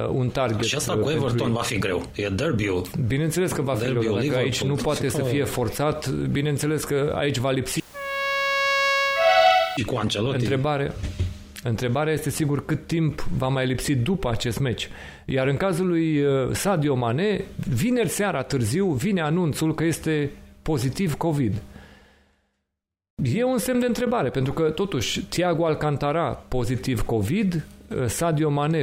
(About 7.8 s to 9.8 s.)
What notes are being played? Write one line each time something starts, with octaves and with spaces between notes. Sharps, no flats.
C#5
E5 F#5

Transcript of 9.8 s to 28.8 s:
Și cu Ancelotti. Întrebare, Întrebarea este sigur cât timp va mai lipsi după acest meci. Iar în cazul lui uh, Sadio Mane, vineri seara târziu vine anunțul că este pozitiv COVID. E un semn de întrebare, pentru că totuși Thiago Alcantara pozitiv COVID, uh, Sadio Mane